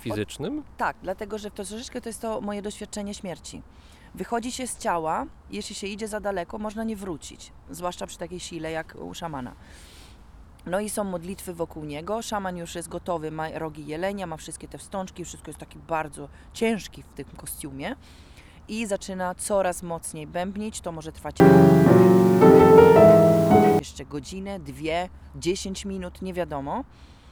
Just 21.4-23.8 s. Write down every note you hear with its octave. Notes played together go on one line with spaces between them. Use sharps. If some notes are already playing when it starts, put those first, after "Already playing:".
Already playing: F#2 C#3 E3 G3 G4
A#2 F#3
F2 C3 D#3 G3 A4
A4
A#4
G#2 E3 G#3 E5
G2 E3 G#3 F#5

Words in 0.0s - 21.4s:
fizycznym? Tak, dlatego że to troszeczkę to jest to moje doświadczenie śmierci. Wychodzi się z ciała, jeśli się idzie za daleko, można nie wrócić, zwłaszcza przy takiej sile jak u szamana. No i są modlitwy wokół niego. Szaman już jest gotowy, ma rogi jelenia, ma wszystkie te wstążki, wszystko jest taki bardzo ciężki w tym kostiumie. I zaczyna coraz mocniej bębnić. To może trwać